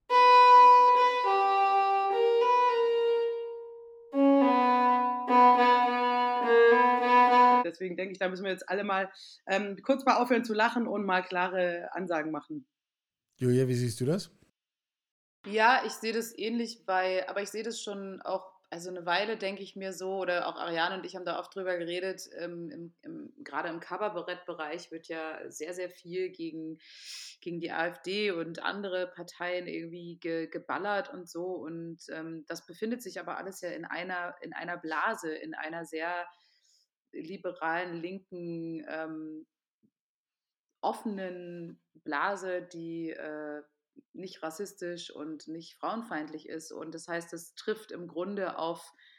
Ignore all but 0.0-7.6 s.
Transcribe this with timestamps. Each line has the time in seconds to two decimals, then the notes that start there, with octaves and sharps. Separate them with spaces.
0.11 B4
0.97 B4
1.26 G4
2.12 A#4
2.41 B4
2.69 A#4
4.13 C#4
4.42 B3
5.28 B3
5.57 B3
5.85 B3
6.43 A#3
6.71 B3
7.00 B3
7.29 B3